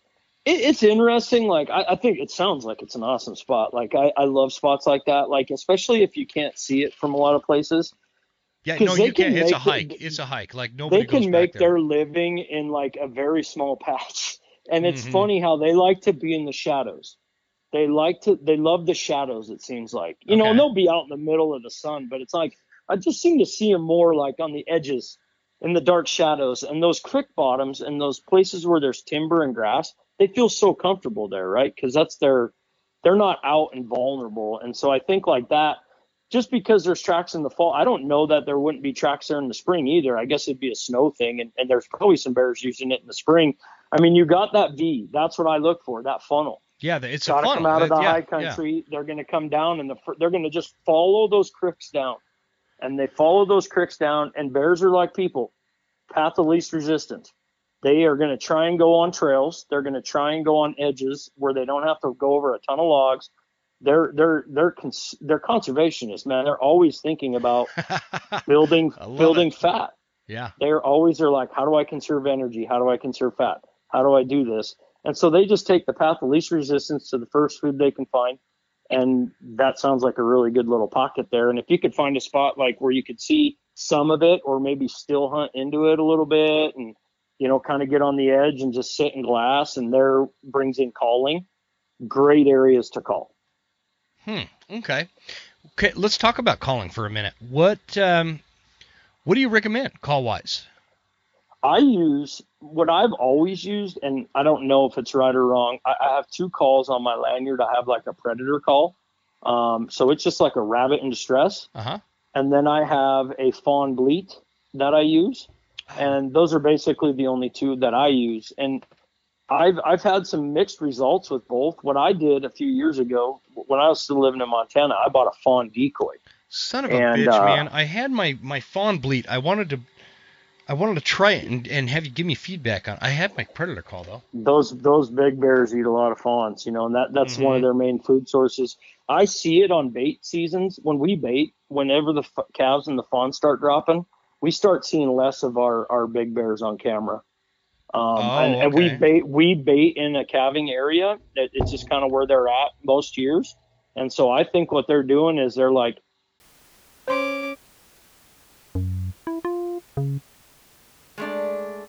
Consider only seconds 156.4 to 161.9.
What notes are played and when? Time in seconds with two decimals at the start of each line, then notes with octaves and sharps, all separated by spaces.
157.08 C#4 C5 C6 D6
158.75 F#2
159.27 E4
159.45 F4
159.97 C#3
161.18 G#3 A3 D4